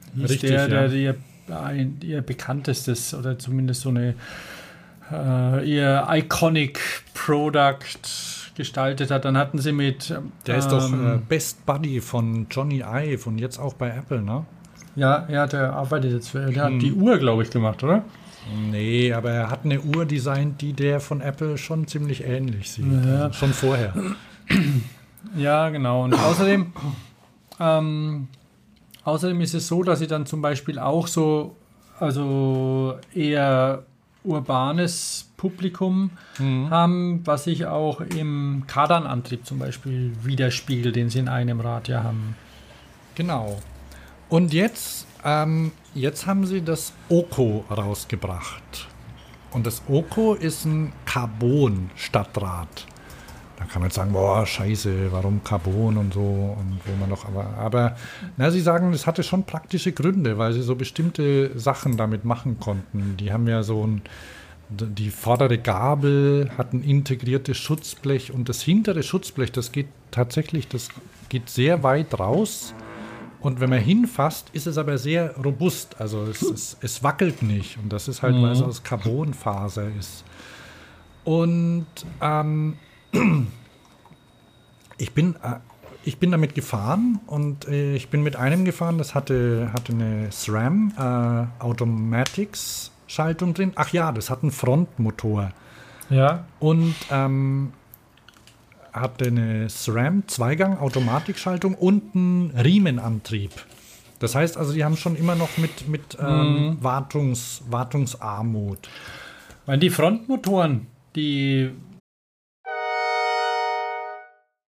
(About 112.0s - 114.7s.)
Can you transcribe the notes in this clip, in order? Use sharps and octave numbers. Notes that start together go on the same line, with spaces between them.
G#4 A#4 D#5 F#5